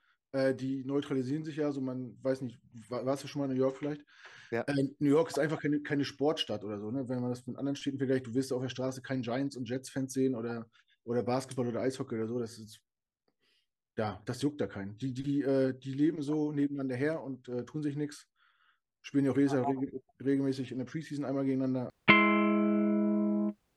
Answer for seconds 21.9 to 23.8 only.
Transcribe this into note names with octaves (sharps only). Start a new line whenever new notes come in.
G#3 E4 C6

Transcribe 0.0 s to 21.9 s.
Äh, die neutralisieren sich ja, so man weiß nicht, war, warst du schon mal in New York vielleicht? Ja. Äh, New York ist einfach keine, keine Sportstadt oder so, ne? Wenn man das mit anderen Städten vergleicht, du wirst auf der Straße keinen Giants- und Jets-Fans sehen oder, oder Basketball oder Eishockey oder so. Das ist, ja, das juckt da keinen. Die, die, äh, die leben so nebeneinander her und äh, tun sich nichts. Spielen ja auch reg regelmäßig in der Preseason einmal gegeneinander.